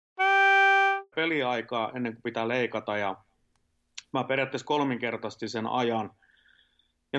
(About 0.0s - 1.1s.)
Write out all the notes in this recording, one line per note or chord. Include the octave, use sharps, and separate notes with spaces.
G4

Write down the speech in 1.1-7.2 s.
peliaikaa ennen kuin pitää leikata ja mä periaatteessa kolminkertaisesti sen ajan. Ja